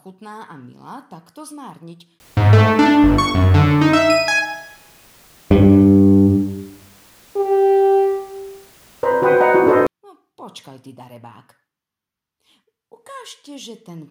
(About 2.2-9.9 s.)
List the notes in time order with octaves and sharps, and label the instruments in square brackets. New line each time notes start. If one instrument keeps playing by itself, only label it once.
[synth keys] G#2
A3
D4
G1
C#6
F#2
D3
D#4
E5
D#7
G#5
[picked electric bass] G2
[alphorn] G4
[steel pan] B4 C5 D5 A#5 B5
F#4 B4 C5 F#5 G5 D#6
D5 D#5 F#5 A#5
E4 F#4
D4 A4 B4 C5 D#5